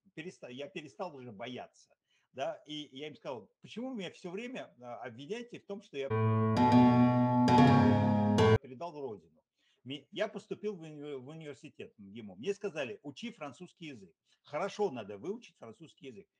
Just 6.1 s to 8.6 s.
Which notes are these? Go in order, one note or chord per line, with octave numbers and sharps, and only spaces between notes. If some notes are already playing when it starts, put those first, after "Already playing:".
Already playing: A2
B2
B2
B2
C#3
G#2
A2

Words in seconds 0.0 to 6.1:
перестал, я перестал уже бояться да, и я им сказал, почему меня все время а, обвиняете в том, что я